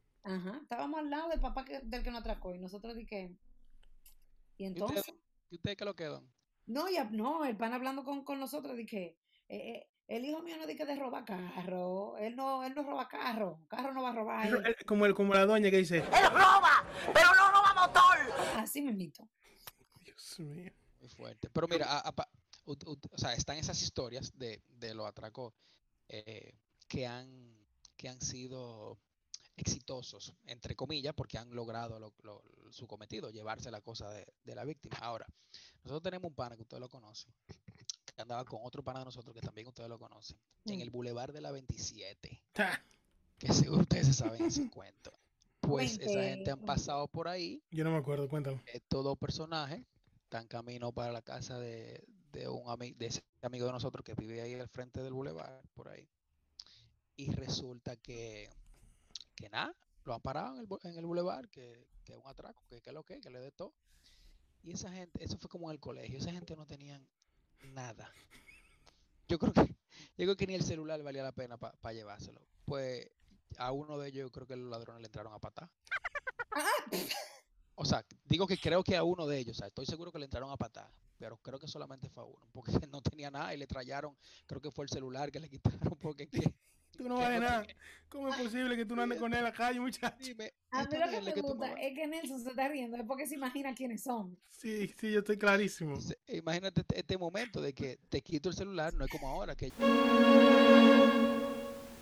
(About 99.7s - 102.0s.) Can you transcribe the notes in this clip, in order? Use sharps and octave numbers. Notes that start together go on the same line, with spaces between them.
A#3 B3 C#4 C#5